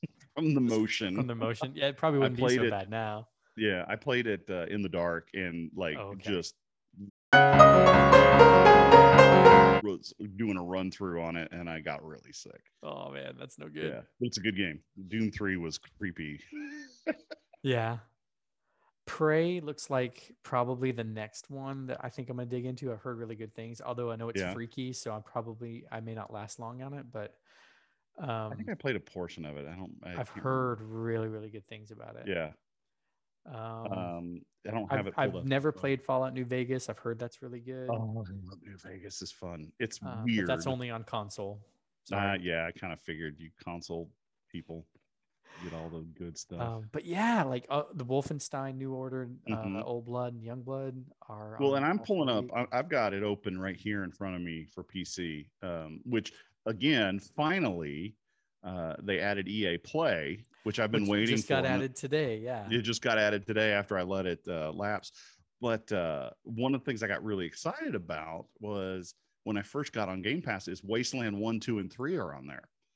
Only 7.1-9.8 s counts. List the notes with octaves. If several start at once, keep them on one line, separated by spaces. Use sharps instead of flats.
C#3 F#5 F#6
C#2
D#5 D#6
F#3
C#5 C#6
C#2
C#3 C5 C6
C#2
A#4 A#5
F#3
G#4 G#5
C#2
C#3 A#4 A#5
C#2
C5 C6
F#3
A#4 A#5
C#2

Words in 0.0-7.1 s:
from the motion. From the motion. Yeah, it probably wouldn't be so it- bad now. yeah, I played it uh, in the dark and like Oh, okay. just